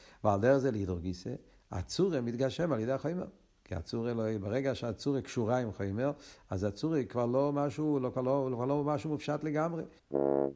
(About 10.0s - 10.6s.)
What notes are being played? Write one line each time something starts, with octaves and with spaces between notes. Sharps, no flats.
C#2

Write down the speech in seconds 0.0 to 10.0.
ועל דרך זה להידורגיסה, הצורה מתגשם על ידי החומר. כי הצורה לא, ברגע שהצורה קשורה עם חומר, אז הצורה כבר לא משהו, לא, לא, כבר לא משהו מופשט לגמרי.